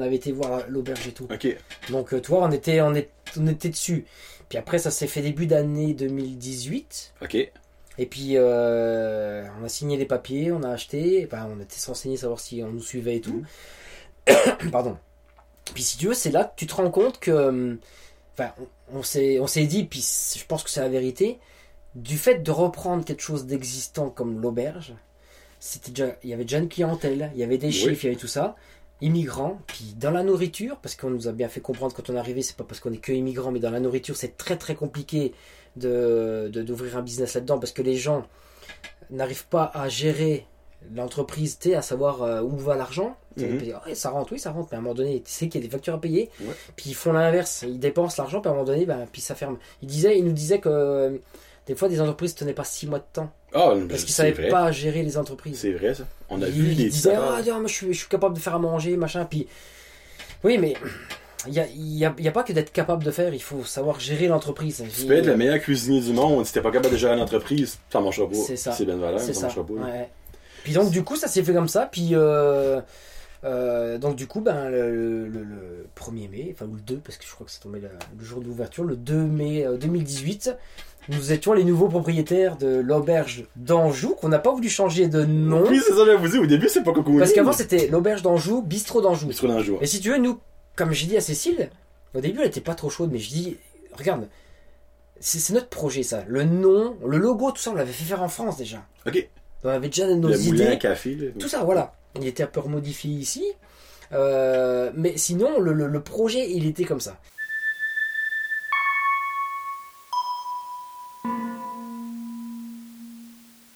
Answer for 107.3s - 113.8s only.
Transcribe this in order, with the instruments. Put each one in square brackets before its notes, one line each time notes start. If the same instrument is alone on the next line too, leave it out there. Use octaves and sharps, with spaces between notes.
[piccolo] A6
[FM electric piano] C#6
[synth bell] B5
[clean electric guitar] A#3 B5